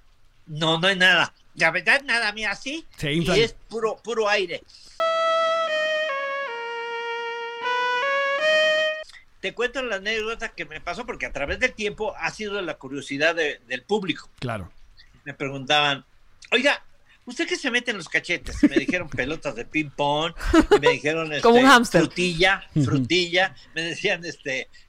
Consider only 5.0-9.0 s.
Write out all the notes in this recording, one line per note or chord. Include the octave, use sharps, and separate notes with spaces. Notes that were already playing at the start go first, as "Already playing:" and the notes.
Already playing: E5
D#5
C#5
A#4
B4
C#5
D#5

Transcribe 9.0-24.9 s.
Te cuento la anécdota que me pasó porque a través del tiempo ha sido la curiosidad de- del público. Claro. Me preguntaban, oiga, ¿usted qué se mete en los cachetes? Me dijeron pelotas de ping pong, me dijeron este, Como un hámster. frutilla, frutilla, me decían este